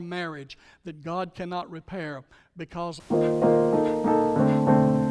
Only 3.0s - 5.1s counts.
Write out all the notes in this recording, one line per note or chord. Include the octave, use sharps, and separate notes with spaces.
D#3 A#3 F4 C5 D#5
D#3 A#3 F4 C5 D#5
A#3 D#4 A4
A#3 D#4 A4
D3 A3 C4
D3 A3 C4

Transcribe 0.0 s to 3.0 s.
marriage, that God cannot repair because